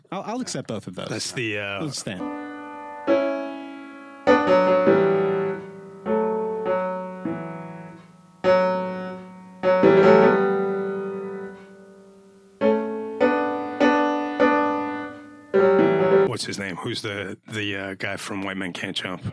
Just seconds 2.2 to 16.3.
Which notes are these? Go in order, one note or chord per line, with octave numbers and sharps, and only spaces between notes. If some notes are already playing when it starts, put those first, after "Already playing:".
Already playing: B3 D4
C#4 E4
B3 D4
F#3
F#3
E3 G3
F#3 A3
F#3
E3
F#3
F#3
E3 G3
G3
F#3 A3
G3 B3
A3 C#4
B3 D4
B3 D4
B3 D4
G3
F#3
E3
F#3
G3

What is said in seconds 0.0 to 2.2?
I'll, I'll accept both of those. that's the uh, Understand.